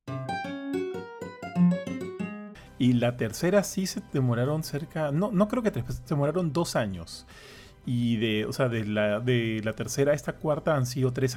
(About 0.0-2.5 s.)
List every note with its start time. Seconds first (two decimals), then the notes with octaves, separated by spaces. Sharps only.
0.08 C3
0.29 G5
0.44 C#4
0.73 F#4
0.94 A#4
1.21 B4
1.42 F5
1.55 F3
1.71 C#5
1.87 C4
2.01 F#4
2.19 G#3